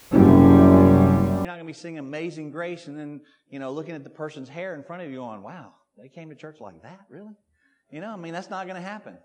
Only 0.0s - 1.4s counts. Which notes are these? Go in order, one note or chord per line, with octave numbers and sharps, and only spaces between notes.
F#1 F#2 C3 G3